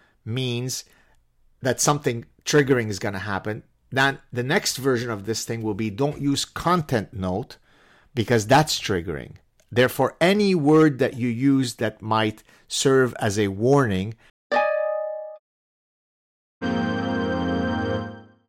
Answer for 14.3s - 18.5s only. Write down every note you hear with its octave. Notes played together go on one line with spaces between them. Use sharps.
D5 D#5 G#5
F2 G#2 A#3 C4 G6